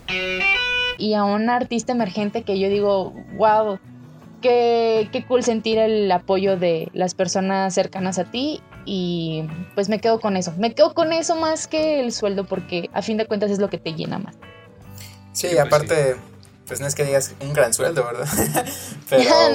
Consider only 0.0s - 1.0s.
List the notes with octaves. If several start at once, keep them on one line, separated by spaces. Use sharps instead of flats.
F#3
G4
B4